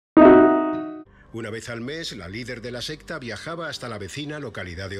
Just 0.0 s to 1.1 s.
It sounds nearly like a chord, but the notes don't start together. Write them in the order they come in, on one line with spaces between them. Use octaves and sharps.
D#4 E5 F#4